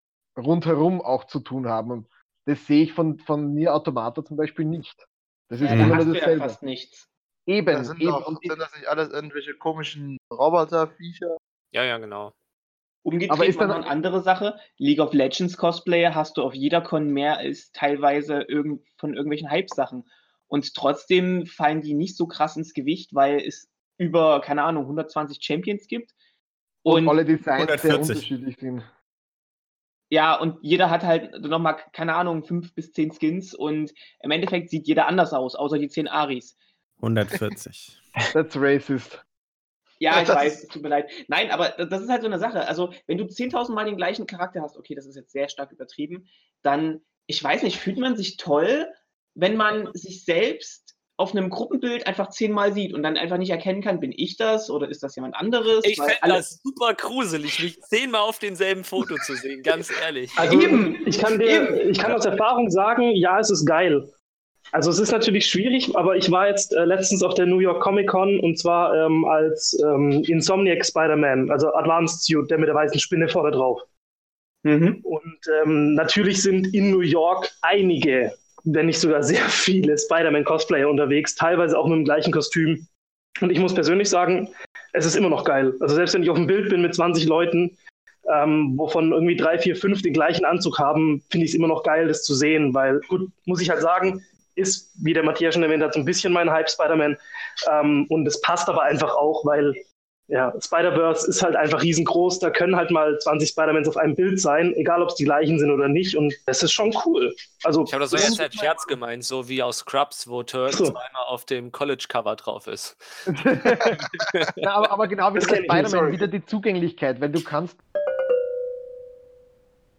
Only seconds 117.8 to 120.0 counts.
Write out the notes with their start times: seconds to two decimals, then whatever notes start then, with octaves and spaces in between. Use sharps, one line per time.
117.95 D5
118.07 C5
118.19 C5
118.30 B4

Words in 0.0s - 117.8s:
rundherum auch zu tun haben. Und das sehe ich von, von Nier Automata zum Beispiel nicht. Das ist Ja, immer da nur du ja dasselbe. fast nichts. Eben, Da sind, eben. doch, Und sind das nicht alles irgendwelche komischen Roboter-Viecher? Ja, ja, genau. Umgedreht Aber ist dann- noch eine andere Sache. League of Legends Cosplayer hast du auf jeder Con mehr als teilweise irgend, von irgendwelchen Hype-Sachen. Und trotzdem fallen die nicht so krass ins Gewicht, weil es über, keine Ahnung, 120 Champions gibt. Und Und alle Designs sehr 140. unterschiedlich sind. ja, und jeder hat halt nochmal, keine Ahnung, fünf bis zehn Skins und im Endeffekt sieht jeder anders aus, außer die zehn Aris. 140. That's racist. Ja, ich das weiß, tut mir leid. Nein, aber das ist halt so eine Sache. Also, wenn du 10.000 Mal den gleichen Charakter hast, okay, das ist jetzt sehr stark übertrieben, dann, ich weiß nicht, fühlt man sich toll, wenn man sich selbst auf einem Gruppenbild einfach zehnmal sieht und dann einfach nicht erkennen kann, bin ich das oder ist das jemand anderes? Ich fände das super gruselig, mich zehnmal auf denselben Foto zu sehen, ganz ehrlich. Also, Eben. ich kann dir, ich kann aus Erfahrung sagen, ja, es ist geil. Also es ist natürlich schwierig, aber ich war jetzt äh, letztens auf der New York Comic Con und zwar ähm, als ähm, Insomniac Spider-Man, also Advanced Suit, der mit der weißen Spinne vorne drauf. Mhm. Und ähm, natürlich sind in New York einige, wenn nicht sogar sehr viele Spider-Man-Cosplayer unterwegs, teilweise auch mit dem gleichen Kostüm. Und ich muss persönlich sagen, es ist immer noch geil. Also selbst wenn ich auf dem Bild bin mit 20 Leuten, ähm, wovon irgendwie drei, vier, fünf den gleichen Anzug haben, finde ich es immer noch geil, das zu sehen, weil, gut, muss ich halt sagen, ist, wie der Matthias schon erwähnt hat, so ein bisschen mein Hype Spider-Man. Ähm, und es passt aber einfach auch, weil ja, Spider-Verse ist halt einfach riesengroß. Da können halt mal 20 Spider-Mans auf einem Bild sein, egal ob es die gleichen sind oder nicht. Und das ist schon cool. Also, Ich habe das so jetzt als Scherz gemeint, so wie aus Scrubs, wo Turk So. zweimal auf dem College-Cover drauf ist. Na, aber, aber genau wie Das bei Spider-Man wieder die Zugänglichkeit, weil du kannst